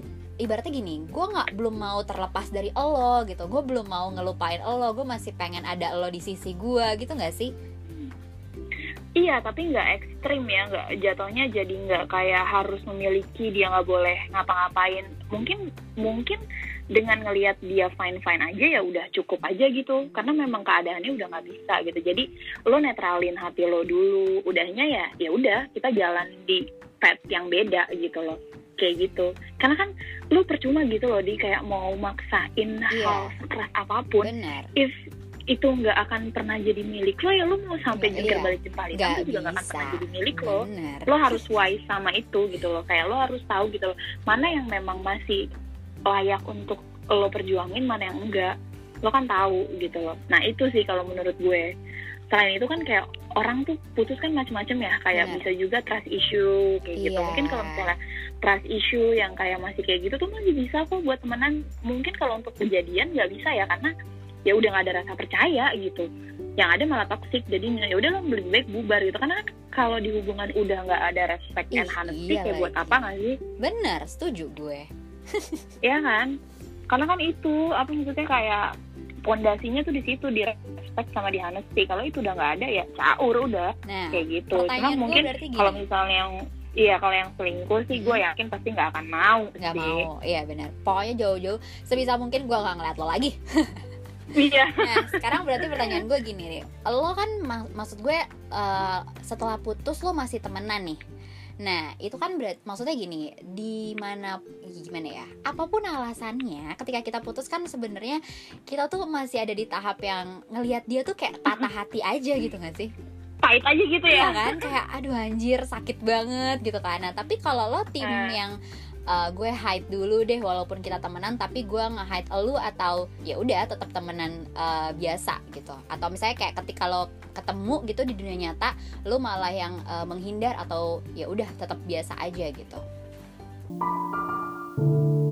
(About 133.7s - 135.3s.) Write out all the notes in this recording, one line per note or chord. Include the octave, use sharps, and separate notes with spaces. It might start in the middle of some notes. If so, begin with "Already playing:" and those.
Already playing: F3 D4
B5 D6
D6 F6
D6 F6
D3 A3 E4